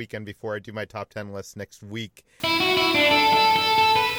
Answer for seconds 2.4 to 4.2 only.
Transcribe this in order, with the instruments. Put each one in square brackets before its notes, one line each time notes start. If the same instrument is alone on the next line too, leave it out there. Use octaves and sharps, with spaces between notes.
[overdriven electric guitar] E4
F#4
E4
D4
A4
A4
A4
A4
B4